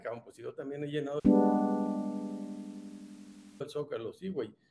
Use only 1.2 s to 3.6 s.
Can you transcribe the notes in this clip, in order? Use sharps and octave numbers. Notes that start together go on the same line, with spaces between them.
G3 G#3 B3 D4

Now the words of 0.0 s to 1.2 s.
cabrón, pues yo también he llenado